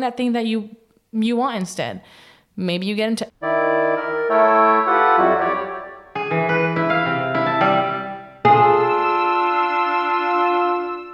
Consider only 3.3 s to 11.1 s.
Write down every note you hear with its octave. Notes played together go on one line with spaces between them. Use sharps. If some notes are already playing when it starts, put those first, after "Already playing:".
D#3 E4 D5
A#4
A3 E4 A4 C#5 G5
F4 G4 A4 B4 F#5
F2 F#3 G3 E4 F#4
G4 C#5 D5
G#4
E3
B4
E4
F5
C3
E4
A5
G3
D4 F4 G#4 E6